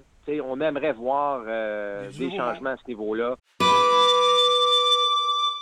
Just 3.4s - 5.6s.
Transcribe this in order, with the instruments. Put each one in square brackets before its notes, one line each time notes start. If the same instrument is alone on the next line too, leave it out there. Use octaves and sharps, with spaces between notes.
[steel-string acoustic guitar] B4 [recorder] D6